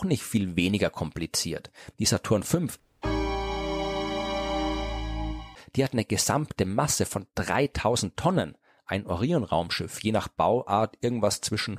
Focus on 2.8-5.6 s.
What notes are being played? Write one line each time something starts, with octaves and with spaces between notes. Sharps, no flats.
A1 G3 D#4 G5 G#5 B5 C#6